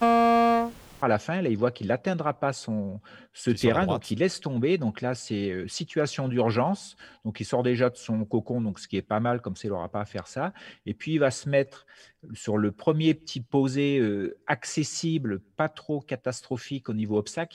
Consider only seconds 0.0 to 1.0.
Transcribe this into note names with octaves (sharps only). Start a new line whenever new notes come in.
A#3